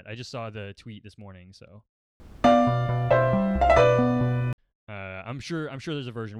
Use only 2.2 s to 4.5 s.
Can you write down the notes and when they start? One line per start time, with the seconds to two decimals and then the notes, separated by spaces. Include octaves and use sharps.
2.44 B3 D5 F5
2.67 B2
2.89 B2
3.11 B2 C5 E5
3.33 G3
3.55 C2
3.61 F5
3.70 E5
3.76 B2 B4 D5
3.98 B3
4.21 B2